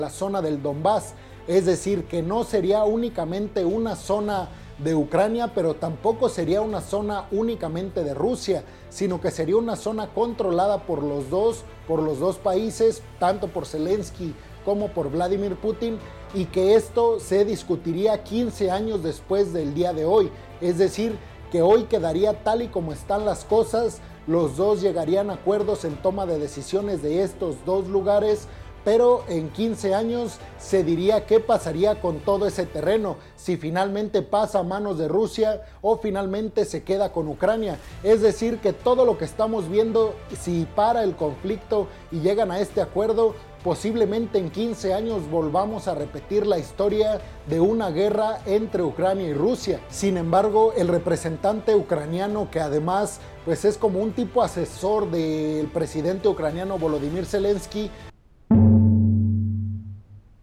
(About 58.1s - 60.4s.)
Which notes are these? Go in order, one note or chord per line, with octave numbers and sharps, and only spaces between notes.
G2 A3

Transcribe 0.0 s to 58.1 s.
la zona del Donbass. Es decir, que no sería únicamente una zona de Ucrania, pero tampoco sería una zona únicamente de Rusia, sino que sería una zona controlada por los dos, por los dos países, tanto por Zelensky como por Vladimir Putin, y que esto se discutiría 15 años después del día de hoy. Es decir, que hoy quedaría tal y como están las cosas, los dos llegarían a acuerdos en toma de decisiones de estos dos lugares, pero en 15 años se diría qué pasaría con todo ese terreno, si finalmente pasa a manos de Rusia o finalmente se queda con Ucrania. Es decir, que todo lo que estamos viendo, si para el conflicto y llegan a este acuerdo, posiblemente en 15 años volvamos a repetir la historia de una guerra entre Ucrania y Rusia. Sin embargo, el representante ucraniano que además pues es como un tipo asesor del presidente ucraniano Volodymyr Zelensky,